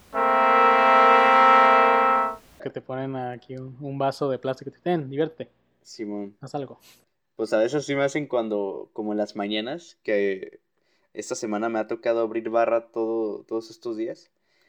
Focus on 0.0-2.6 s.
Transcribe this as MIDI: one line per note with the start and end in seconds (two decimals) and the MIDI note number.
0.15 2.33 57
0.15 2.33 58
0.15 2.33 60
0.15 2.33 70
0.15 2.33 76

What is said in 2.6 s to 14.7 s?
que te ponen aquí un, vaso de plástico y te ten, divierte. Simón. Haz algo. Pues a veces sí me hacen cuando, como en las mañanas, que esta semana me ha tocado abrir barra todo, todos estos días.